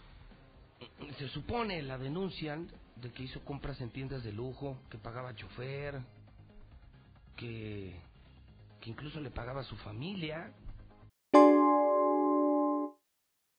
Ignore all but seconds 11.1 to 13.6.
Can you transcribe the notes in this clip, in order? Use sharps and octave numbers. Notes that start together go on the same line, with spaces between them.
D4 F#4 G#4 D5 G#5 C6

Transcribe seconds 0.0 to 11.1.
Se supone, la denuncian de que hizo compras en tiendas de lujo, que pagaba chofer, que, que incluso le pagaba a su familia,